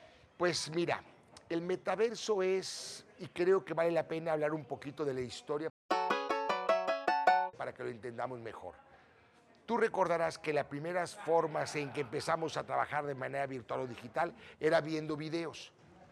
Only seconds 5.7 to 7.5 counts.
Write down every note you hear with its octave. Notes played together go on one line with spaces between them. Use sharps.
F#3 F#4 A4
C#4 G#4 B4
C#4 A4 C#5
F#3 B4 D5
F#3 C#5 E5
C#4 E5 G#5
C#4 F#5 A5
F#3 F#5 A5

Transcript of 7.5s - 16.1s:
para que lo entendamos mejor. Tú recordarás que las primeras formas en que empezamos a trabajar de manera virtual o digital era viendo videos.